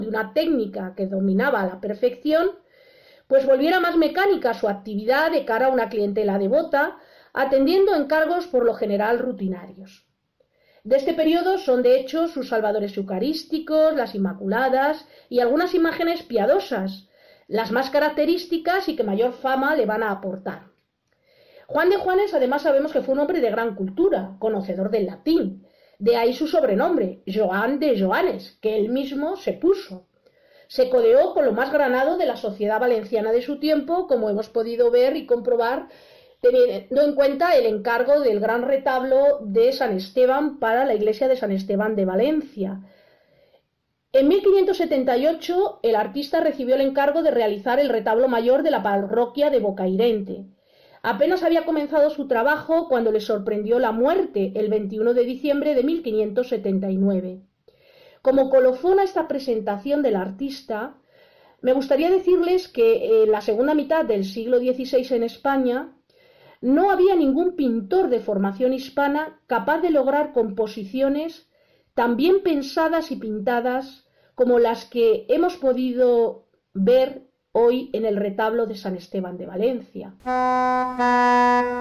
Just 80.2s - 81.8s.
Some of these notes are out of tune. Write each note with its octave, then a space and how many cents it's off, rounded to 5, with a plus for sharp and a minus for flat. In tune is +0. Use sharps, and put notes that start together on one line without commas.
B3 +40
B3 -10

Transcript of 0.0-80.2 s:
de una técnica que dominaba a la perfección, pues volviera más mecánica su actividad de cara a una clientela devota, atendiendo encargos por lo general rutinarios. De este periodo son de hecho sus salvadores eucarísticos, las Inmaculadas y algunas imágenes piadosas, las más características y que mayor fama le van a aportar. Juan de Juanes además sabemos que fue un hombre de gran cultura, conocedor del latín, de ahí su sobrenombre, Joan de Joanes, que él mismo se puso. Se codeó con lo más granado de la sociedad valenciana de su tiempo, como hemos podido ver y comprobar teniendo en cuenta el encargo del gran retablo de San Esteban para la iglesia de San Esteban de Valencia. En 1578 el artista recibió el encargo de realizar el retablo mayor de la parroquia de Bocairente. Apenas había comenzado su trabajo cuando le sorprendió la muerte el 21 de diciembre de 1579. Como colofón a esta presentación del artista, me gustaría decirles que en la segunda mitad del siglo XVI en España no había ningún pintor de formación hispana capaz de lograr composiciones tan bien pensadas y pintadas como las que hemos podido ver hoy en el retablo de San Esteban de Valencia.